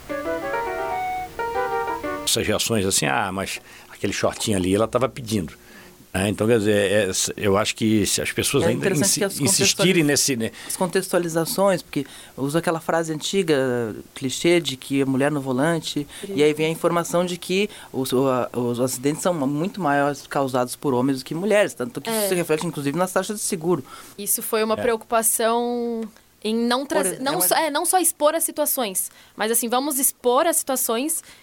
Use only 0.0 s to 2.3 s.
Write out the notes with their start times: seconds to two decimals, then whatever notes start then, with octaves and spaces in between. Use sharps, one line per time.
0.09 D4 C#5
0.25 E4 B4
0.42 G4 C#5
0.53 A#4
0.66 F#4
0.78 G4
0.90 F#5
1.39 A#4
1.55 G4 B4
1.71 G4 A#4
1.87 E4 A#4
2.03 D4 F#4